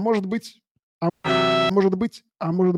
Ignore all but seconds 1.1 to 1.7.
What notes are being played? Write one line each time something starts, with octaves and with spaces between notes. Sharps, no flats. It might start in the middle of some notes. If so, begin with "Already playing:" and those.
E2 C3 F#3 E5